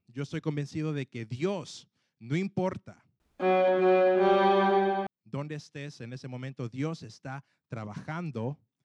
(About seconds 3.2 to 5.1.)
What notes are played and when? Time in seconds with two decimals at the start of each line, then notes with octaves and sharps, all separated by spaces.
3.41 F#3
3.80 F#3
4.18 G3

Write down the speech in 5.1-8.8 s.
dónde estés en ese momento, Dios está trabajando